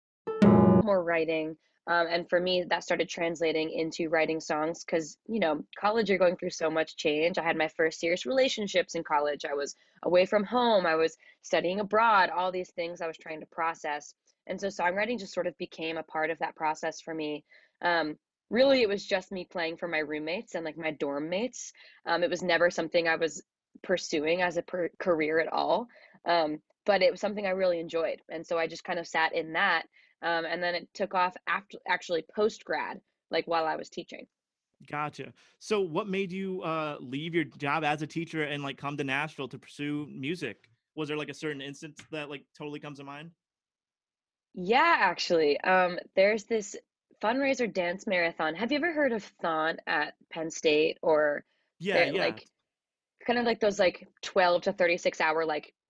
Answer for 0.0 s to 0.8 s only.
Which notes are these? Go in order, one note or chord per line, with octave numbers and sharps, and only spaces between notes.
A4
F1 F#2 A#2 G#3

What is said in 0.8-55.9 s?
more writing. Um, and for me, that started translating into writing songs because, you know, college, you're going through so much change. I had my first serious relationships in college. I was away from home. I was studying abroad, all these things I was trying to process. And so songwriting just sort of became a part of that process for me. Um, really, it was just me playing for my roommates and like my dorm mates. Um, it was never something I was pursuing as a per- career at all. Um, but it was something I really enjoyed. And so I just kind of sat in that um, and then it took off after actually post grad, like while I was teaching. Gotcha. So, what made you uh, leave your job as a teacher and like come to Nashville to pursue music? Was there like a certain instance that like totally comes to mind? Yeah, actually, um, there's this fundraiser dance marathon. Have you ever heard of Thon at Penn State or yeah, yeah. like kind of like those like 12 to 36 hour like